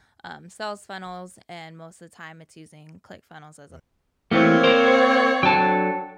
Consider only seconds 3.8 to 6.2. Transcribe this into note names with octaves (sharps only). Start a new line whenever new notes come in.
E3 A3 A#3 C4 C#5
A#4 C5
F#3 D4 A4 G5 A5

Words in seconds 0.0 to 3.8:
um, sales funnels, and most of the time it's using ClickFunnels as right.